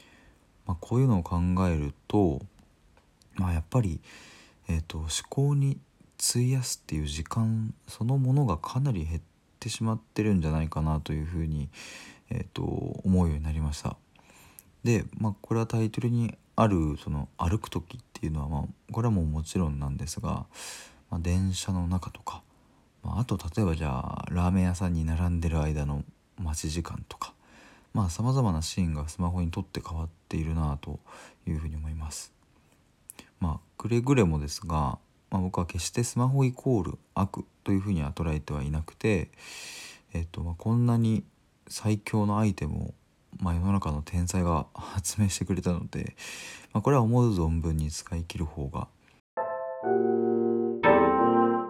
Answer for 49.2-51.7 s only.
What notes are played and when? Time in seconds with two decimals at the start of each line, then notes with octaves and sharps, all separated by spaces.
49.37 C5 E5 A5
49.83 A#2 F#4 G4 F#5
50.83 E2 G3 C4 A4 A#5
51.18 A#2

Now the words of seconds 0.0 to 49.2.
まあ、こういうのを考えると、まあ、やっぱり、えーと思考に費やすっていう時間そのものがかなり減ってしまってるんじゃないかなというふうに、えーと、思うようになりました。で、まあ、これはタイトルにあるその歩く時っていうのは、まあ、これはもうもちろんなんですが、まあ、電車の中とか、まあ、あと例えばじゃあラーメン屋さんに並んでる間の待ち時間とかまあさまざまなシーンがスマホにとって変わっているなというふうに思います。まあくれぐれもですがまあ、僕は決してスマホイコール悪というふうには捉えてはいなくて、えっとまあ、こんなに最強のアイテムを、まあ、世の中の天才が 発明してくれたので、まあ、これは思う存分に使い切る方が、